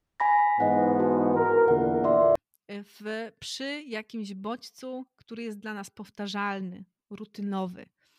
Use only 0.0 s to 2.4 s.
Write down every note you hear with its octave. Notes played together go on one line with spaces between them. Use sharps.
G#5 B5 A#6
G#2 E3 B3 D#5 F#5
F#4 A5
A#4
E2 A#2 D3 F#5
D5 E5 C6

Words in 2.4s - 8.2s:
w, przy jakimś bodźcu, który jest dla nas powtarzalny, rutynowy.